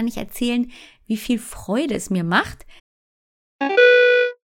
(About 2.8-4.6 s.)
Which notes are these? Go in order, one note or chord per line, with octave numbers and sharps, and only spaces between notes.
C#4
G4
B4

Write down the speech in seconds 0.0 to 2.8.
nicht erzählen, wie viel Freude es mir macht,